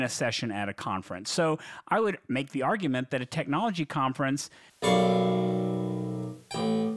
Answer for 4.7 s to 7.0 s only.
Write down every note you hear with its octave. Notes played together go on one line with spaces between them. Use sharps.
B1 F#2 G3 F5 C#6
A1 G5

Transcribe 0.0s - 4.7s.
a session at a conference. So I would make the argument that a technology conference